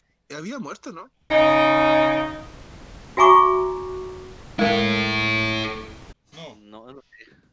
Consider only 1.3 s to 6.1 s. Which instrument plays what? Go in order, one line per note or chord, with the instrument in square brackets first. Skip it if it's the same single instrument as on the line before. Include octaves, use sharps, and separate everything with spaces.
[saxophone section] C#3 D#4
[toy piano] F#4 E5 G#5 A#5 C#6 D6
[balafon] G#3 A#4 [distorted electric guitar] E4 A4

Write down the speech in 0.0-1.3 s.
Había muerto, ¿no?